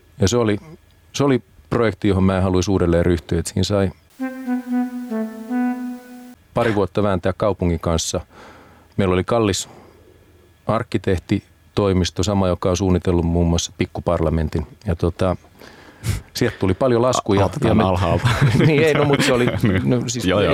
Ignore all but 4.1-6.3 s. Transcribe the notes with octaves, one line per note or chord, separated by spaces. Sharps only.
C4
B3
B3
A3
B3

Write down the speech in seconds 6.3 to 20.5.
pari vuotta vääntää kaupungin kanssa. Meillä oli kallis arkkitehtitoimisto, sama joka on suunnitellut muun muassa pikkuparlamentin. Ja tota, Sieltä tuli paljon laskuja. Ja me, alhaalta. niin ei, no mutta se oli, niin. no, siis joo, joo.